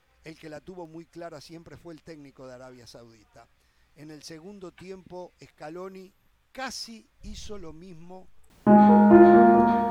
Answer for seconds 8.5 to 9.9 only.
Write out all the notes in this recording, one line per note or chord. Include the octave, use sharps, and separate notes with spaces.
G#3
A#4
F4
A#3
A#3